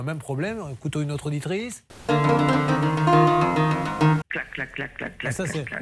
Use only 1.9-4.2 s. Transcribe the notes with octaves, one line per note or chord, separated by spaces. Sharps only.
D3 A#3
F2 A#3
D3
C4
D3
D#3 C4
D#3
D#3
F4
D#3
D#3
F2
D#3
F2
G#2
D#3